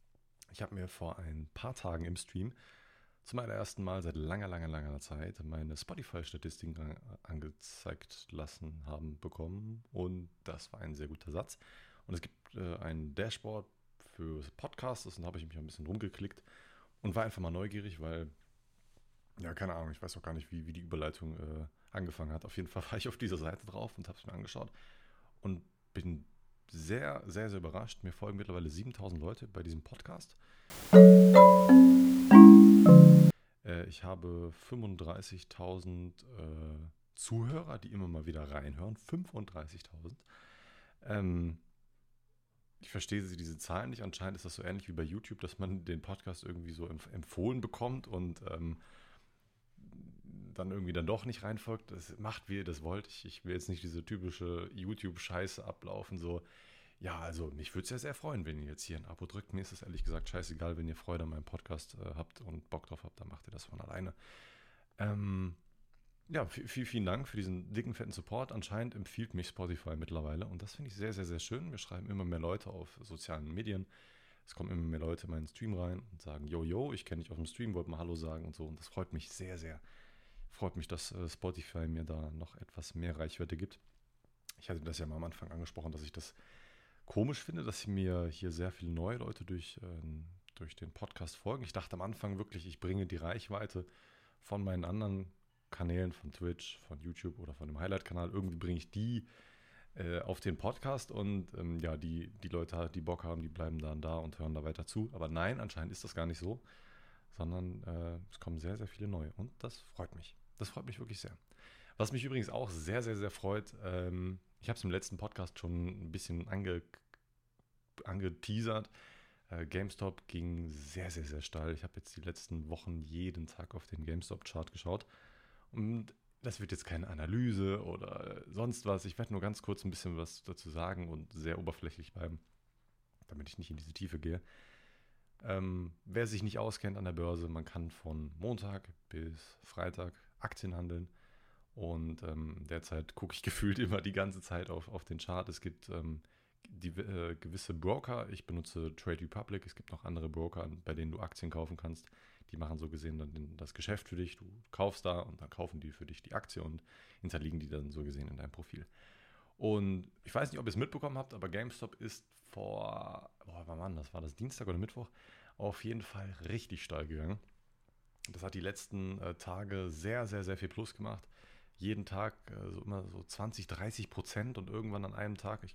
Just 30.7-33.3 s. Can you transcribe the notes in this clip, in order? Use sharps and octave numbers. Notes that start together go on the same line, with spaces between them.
F#3 A4 C#5
C5 D5 B5
C4
G#3 C#4 E4
E4
D3 F3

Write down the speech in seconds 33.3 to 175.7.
Äh, ich habe 35.000 äh, Zuhörer, die immer mal wieder reinhören. 35.000. Ähm, ich verstehe diese Zahlen nicht. Anscheinend ist das so ähnlich wie bei YouTube, dass man den Podcast irgendwie so empfohlen bekommt und ähm, dann irgendwie dann doch nicht reinfolgt. Das macht, wie ihr das wollt. Ich, ich will jetzt nicht diese typische YouTube-Scheiße ablaufen, so, ja, also mich würde es ja sehr freuen, wenn ihr jetzt hier ein Abo drückt. Mir ist es ehrlich gesagt scheißegal, wenn ihr Freude an meinem Podcast äh, habt und Bock drauf habt, dann macht ihr das von alleine. Ähm, ja, viel, vielen Dank für diesen dicken, fetten Support. Anscheinend empfiehlt mich Spotify mittlerweile und das finde ich sehr, sehr, sehr schön. Wir schreiben immer mehr Leute auf sozialen Medien. Es kommen immer mehr Leute in meinen Stream rein und sagen, yo, yo, ich kenne dich aus dem Stream, wollte mal Hallo sagen und so. Und das freut mich sehr, sehr. Freut mich, dass äh, Spotify mir da noch etwas mehr Reichweite gibt. Ich hatte das ja mal am Anfang angesprochen, dass ich das komisch finde, dass mir hier sehr viele neue Leute durch, äh, durch den Podcast folgen. Ich dachte am Anfang wirklich, ich bringe die Reichweite von meinen anderen Kanälen, von Twitch, von YouTube oder von dem Highlight-Kanal, irgendwie bringe ich die äh, auf den Podcast und ähm, ja, die, die Leute, die Bock haben, die bleiben dann da und hören da weiter zu. Aber nein, anscheinend ist das gar nicht so, sondern äh, es kommen sehr, sehr viele neue und das freut mich. Das freut mich wirklich sehr. Was mich übrigens auch sehr, sehr, sehr freut, ähm, ich habe es im letzten Podcast schon ein bisschen ange, angeteasert. Äh, GameStop ging sehr, sehr, sehr steil. Ich habe jetzt die letzten Wochen jeden Tag auf den GameStop-Chart geschaut. Und das wird jetzt keine Analyse oder sonst was. Ich werde nur ganz kurz ein bisschen was dazu sagen und sehr oberflächlich bleiben, damit ich nicht in diese Tiefe gehe. Ähm, wer sich nicht auskennt an der Börse, man kann von Montag bis Freitag Aktien handeln. Und ähm, derzeit gucke ich gefühlt immer die ganze Zeit auf, auf den Chart. Es gibt ähm, die, äh, gewisse Broker. Ich benutze Trade Republic. Es gibt noch andere Broker, bei denen du Aktien kaufen kannst. Die machen so gesehen dann das Geschäft für dich. Du kaufst da und dann kaufen die für dich die Aktie und hinterlegen die dann so gesehen in deinem Profil. Und ich weiß nicht, ob ihr es mitbekommen habt, aber GameStop ist vor, boah, Mann, das war das Dienstag oder Mittwoch, auf jeden Fall richtig steil gegangen. Das hat die letzten äh, Tage sehr, sehr, sehr viel Plus gemacht. Jeden Tag äh, so immer so 20, 30 Prozent und irgendwann an einem Tag, ich